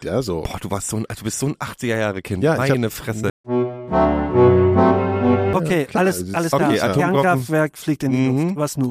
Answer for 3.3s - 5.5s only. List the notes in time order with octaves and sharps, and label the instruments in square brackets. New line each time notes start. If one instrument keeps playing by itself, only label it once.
[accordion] B2
[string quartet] D2 D3 [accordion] F#3 A3 C4
[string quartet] F#2 F#3 [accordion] B2
[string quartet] G2 G3 [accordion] F#3 A3 C4
[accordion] B2